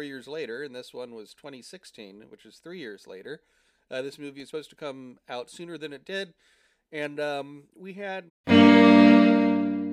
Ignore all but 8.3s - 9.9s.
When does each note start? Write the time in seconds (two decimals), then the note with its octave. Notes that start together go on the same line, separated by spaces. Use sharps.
8.48 G2 A#3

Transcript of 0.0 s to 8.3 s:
years later, and this one was 2016, which is three years later. Uh, this movie is supposed to come out sooner than it did, and um, we had,